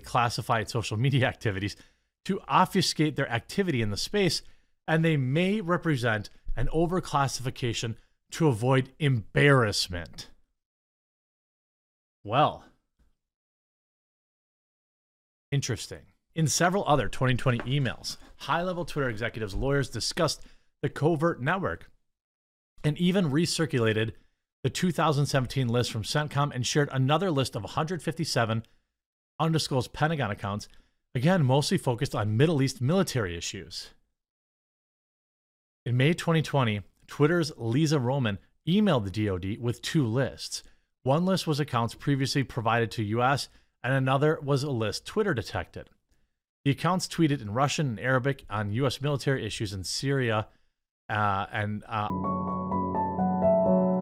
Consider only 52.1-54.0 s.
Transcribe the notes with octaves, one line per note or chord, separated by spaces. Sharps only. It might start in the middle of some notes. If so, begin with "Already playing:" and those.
Already playing: F#2 D3 A5 B5
F#3 C#6
C#6
F#2 B5
A5
F#3 F#5
E5
F#3